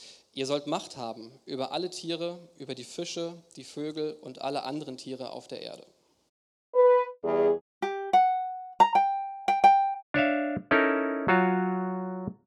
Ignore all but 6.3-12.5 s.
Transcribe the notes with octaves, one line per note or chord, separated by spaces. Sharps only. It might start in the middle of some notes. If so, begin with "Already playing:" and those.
B4
E2 G3 G#4
G4
F#5
A#5
G5
G5
G5
D4 C#5 E5 F5
C#4 D#4 E4 A4 A#4
F#3 F4 F#4 C#5